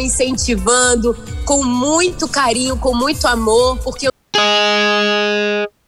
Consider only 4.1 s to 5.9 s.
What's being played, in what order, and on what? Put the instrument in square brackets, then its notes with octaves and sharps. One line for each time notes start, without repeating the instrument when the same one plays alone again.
[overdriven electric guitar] G#4 D#5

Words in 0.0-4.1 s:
incentivando com muito carinho, com muito amor, porque